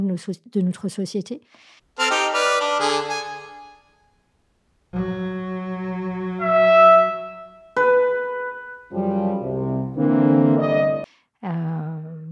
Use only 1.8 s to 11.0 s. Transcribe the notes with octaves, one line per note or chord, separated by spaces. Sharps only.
C4 A4 F6
D#4 G4 G5
B4 D5 F6
D4
D3 G#4
G#5
F#3
E5
B4
F#2 C#3 F3 G3
C2 C3
D3 E3 A#3 C4
G1 C2 A2 C3 D5 D#5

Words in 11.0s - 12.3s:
Euh,